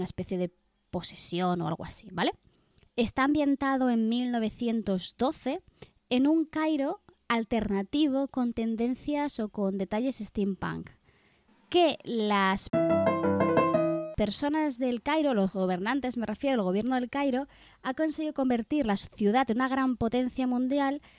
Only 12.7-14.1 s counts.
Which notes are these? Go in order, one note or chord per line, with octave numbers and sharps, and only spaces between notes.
E3 E5
G2 E5
E3 C5
G2 B4
E3 C5
B4
E3 C5
E3 D#5